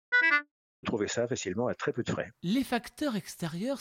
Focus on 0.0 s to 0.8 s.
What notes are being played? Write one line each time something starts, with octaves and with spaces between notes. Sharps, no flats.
B4
E4
D4